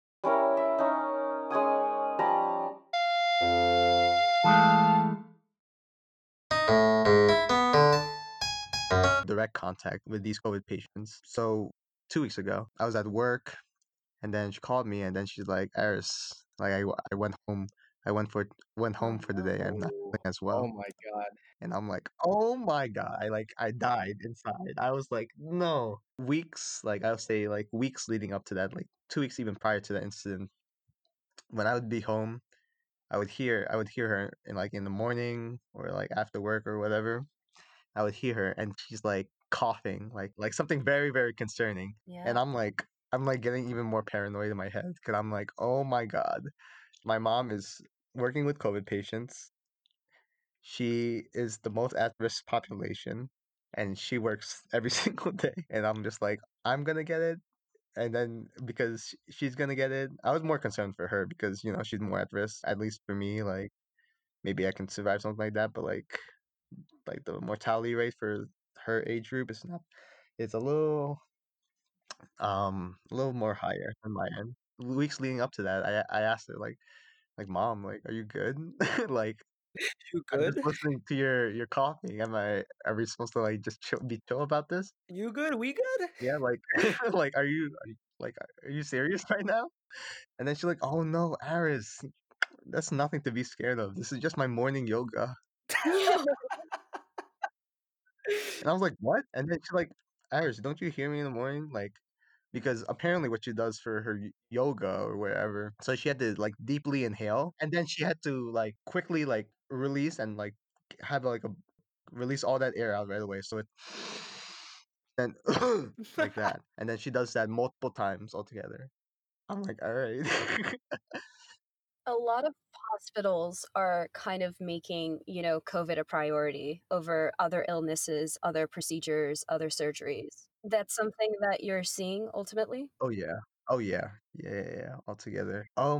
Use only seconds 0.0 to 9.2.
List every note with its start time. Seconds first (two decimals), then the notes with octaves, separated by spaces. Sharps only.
0.24 G3 C#4 E4 A#4
0.57 E5
0.78 C#4 D#4
1.50 G#3 C#4 G#5 D#6
2.19 F3 G3 A5 A#5
2.94 F5
3.42 F2
4.44 E3 G#3 A3 A5
6.51 D#4
6.68 A2
7.05 G#2
7.29 E4
7.50 B3
7.74 D3
7.93 A5
8.42 G#5
8.73 G#5
8.91 F#2
9.04 C#4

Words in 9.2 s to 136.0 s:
direct contact with these COVID patients. So two weeks ago, I was at work, and then she called me, and then she's like, "Eris, like I, I went home." I went for went home for the day. I'm not feeling as oh well. Oh my god. And I'm like, oh my god, I like I died inside. I was like, no. Weeks, like I'll say like weeks leading up to that, like two weeks even prior to that incident, when I would be home, I would hear I would hear her in like in the morning or like after work or whatever. I would hear her and she's like coughing, like like something very, very concerning. Yeah. And I'm like I'm like getting even more paranoid in my head because I'm like, oh my god, my mom is working with COVID patients. She is the most at risk population and she works every single day and i'm just like i'm gonna get it and then because she's gonna get it i was more concerned for her because you know she's more at risk at least for me like maybe i can survive something like that but like like the mortality rate for her age group is not it's a little um a little more higher on my end weeks leading up to that i i asked her like like mom like are you good like You I'm good? just listening to your your coughing. Am I? Are we supposed to like just chill, be chill about this? You good? We good? Yeah, like like are you, are you like are you serious right now? And then she's like, "Oh no, Aris, that's nothing to be scared of. This is just my morning yoga." And I was like, "What?" And then she's like, "Aris, don't you hear me in the morning?" Like because apparently what she does for her yoga or wherever so she had to like deeply inhale, and then she had to like quickly like release and like have like a release all that air out right away. So it and like that, and then she does that multiple times altogether. I'm like, all right. a lot of hospitals are kind of making, you know, COVID a priority over other illnesses, other procedures, other surgeries. That's something that you're seeing ultimately. oh yeah. Oh yeah. Yeah, yeah, yeah. Altogether. Oh